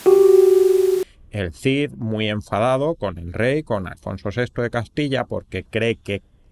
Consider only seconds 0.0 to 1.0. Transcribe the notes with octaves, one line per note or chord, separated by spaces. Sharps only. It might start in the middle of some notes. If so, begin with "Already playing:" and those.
F#4 G4